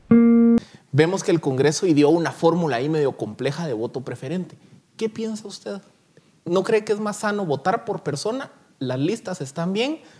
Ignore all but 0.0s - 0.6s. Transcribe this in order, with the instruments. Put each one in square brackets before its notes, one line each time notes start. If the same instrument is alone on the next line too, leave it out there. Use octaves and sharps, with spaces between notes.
[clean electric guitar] A#3